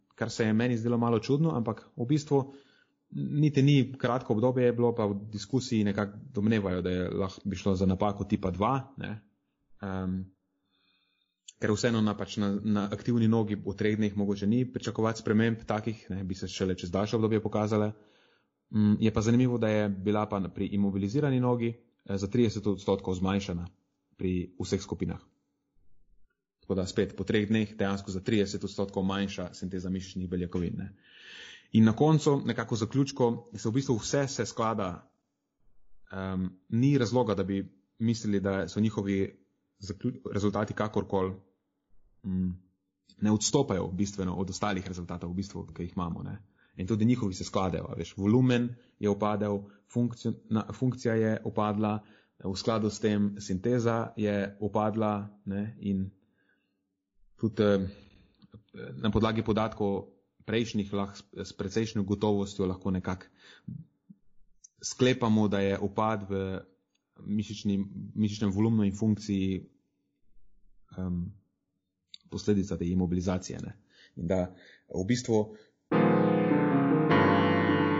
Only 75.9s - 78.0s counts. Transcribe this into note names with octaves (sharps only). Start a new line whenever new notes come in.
A#2 D#3 F3 G#3 B3
D3
C#3
D#3
G2 C#3 E3 A3 C#4 F4
D3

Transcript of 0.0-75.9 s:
kar se je meni zdelo malo čudno, ampak v bistvu niti ni kratko obdobje, je bilo pa v diskusiji nekako domnevajo, da je lahko bi šlo za napako tipa 2. Um, ker vseeno na, pač na, na aktivni nogi v treh dneh mogoče ni pričakovati sprememb takih, ne, bi se šele čez daljše obdobje pokazale. Um, je pa zanimivo, da je bila pa pri imobilizirani nogi eh, za 30 odstotkov zmanjšana pri vseh skupinah. Tako da spet po treh dneh dejansko za 30 odstotkov manjša sinteza mišičnih beljakovin. Ne. In na koncu, nekako zaključko, se v bistvu vse se sklada. Um, ni razloga, da bi mislili, da so njihovi rezultati kakorkoli um, ne odstopajo bistveno od ostalih rezultatov, v bistvu, ki jih imamo. Ne. In tudi njihovi se skladajo. Veš, volumen je upadel, funkcijo, na, funkcija je upadla, v skladu s tem sinteza je upadla ne, in tudi eh, na podlagi podatkov prejšnjih lahko s precejšnjo gotovostjo lahko nekako sklepamo, da je upad v mišični, mišičnem volumnu in funkciji um, posledica te imobilizacije. Ne? In da v bistvu